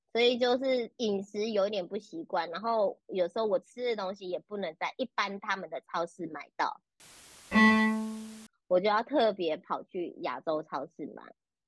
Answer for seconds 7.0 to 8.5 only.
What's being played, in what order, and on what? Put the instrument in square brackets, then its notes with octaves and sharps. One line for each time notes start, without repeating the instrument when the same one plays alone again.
[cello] A3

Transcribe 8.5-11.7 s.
我就要特别跑去亚洲超市买。